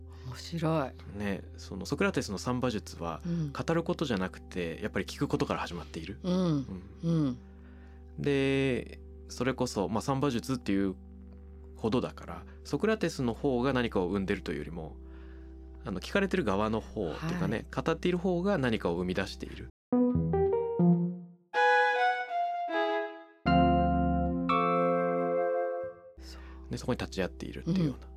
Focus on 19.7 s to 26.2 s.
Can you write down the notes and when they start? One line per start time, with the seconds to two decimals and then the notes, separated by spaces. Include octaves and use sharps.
19.93 B3
20.15 E2
20.33 G4
20.53 A#4
20.79 F3
21.54 B4 G#5
21.98 F#5
22.29 F5
22.69 E4 G#4
23.46 D2 F3 C4 F5 F6
24.49 F4 A4 C5 C#6 D6 E6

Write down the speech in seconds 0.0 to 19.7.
面白い。ねそのソクラテスの三馬術はうん。語ることじゃなくてやっぱり聞くことから始まっている。うん。うんうん。でそれこそ、まあ、三馬術っていうほどだからソクラテスの方が何かを生んでるというよりもあの聞かれてる側の方っていうかね、語っている方が何かを生み出している。